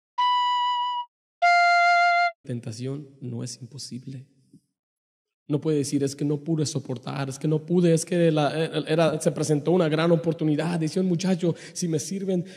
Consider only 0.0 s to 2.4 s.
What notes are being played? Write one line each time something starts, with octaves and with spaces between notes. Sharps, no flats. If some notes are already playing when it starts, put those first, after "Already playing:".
B5
F5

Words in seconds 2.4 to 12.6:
tentación no es imposible. No puede decir, es que no pude soportar, es que no pude, es que era, se presentó una gran oportunidad. Dice un muchacho, si me sirven,